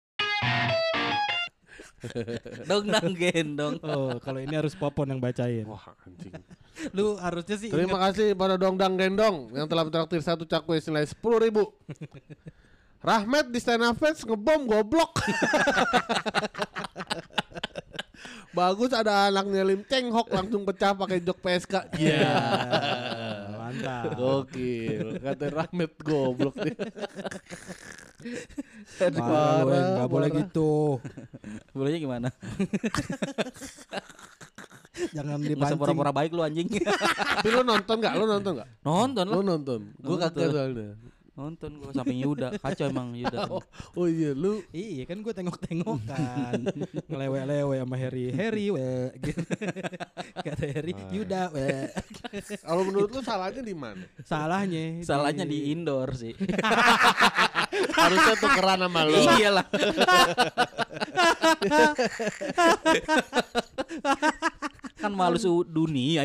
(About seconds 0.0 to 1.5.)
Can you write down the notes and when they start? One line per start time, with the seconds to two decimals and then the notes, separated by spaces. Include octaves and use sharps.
0.21 G#4
0.43 B2 A#3
0.70 E5
0.95 A#3 D4
1.12 G#5
1.30 F5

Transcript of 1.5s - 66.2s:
Dong dang gendong. oh, kalau ini harus Popon yang bacain. Wah anjing. Lu harusnya sih Terima kasih pada Dongdang Gendong yang telah mentraktir satu cakwe senilai sepuluh ribu. Rahmat di stand up fest ngebom goblok. Bagus ada anaknya Lim Cheng Hok langsung pecah pakai jok PSK. Iya. ingat. Mantap. Gokil. Kata Rahmat goblok dia. Parah, lu, nggak boleh gitu. Bolehnya gimana? Jangan Masa dipancing. pura-pura baik lu anjing. Tapi lu nonton gak? Lu nonton gak? Nonton Lu lah. nonton. Gue kagak soalnya. Nonton gua samping Yuda. Kacau emang Yuda. Oh, oh iya lu Iya kan gue tengok-tengok kan Ngelewe-lewe sama Harry Harry we gitu. Kata Harry Yuda we kalau menurut lu salahnya di mana? Salahnya Salahnya di indoor sih. Harusnya tukeran sama lu. Iyalah. kan malu su dunia